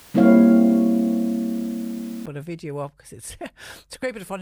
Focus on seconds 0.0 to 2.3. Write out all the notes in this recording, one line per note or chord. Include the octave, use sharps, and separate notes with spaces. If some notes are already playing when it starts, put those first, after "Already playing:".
G3 A#3 C4 E4 C#5 F5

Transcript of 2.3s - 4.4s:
put a video up because it's it's a great bit of fun.